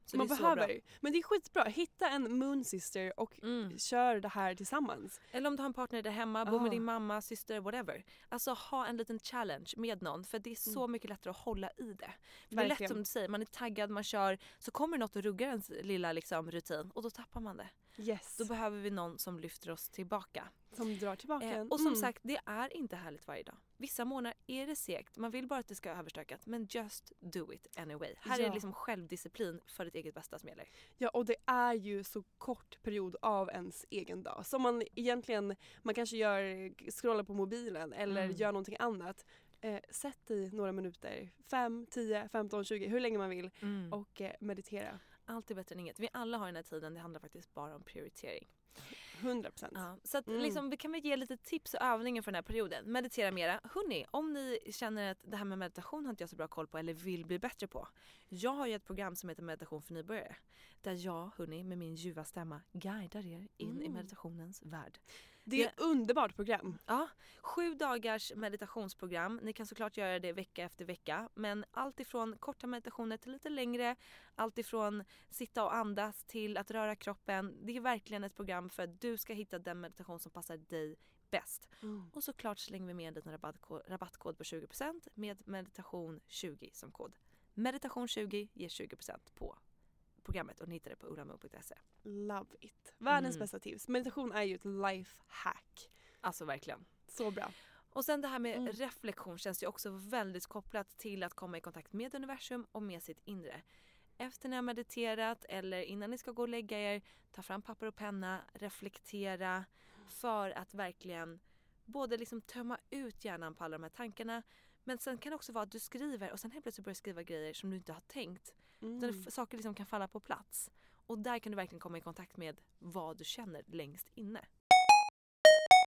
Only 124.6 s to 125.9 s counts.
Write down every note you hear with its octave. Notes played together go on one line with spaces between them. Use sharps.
F#5
G#5
D#5
F#5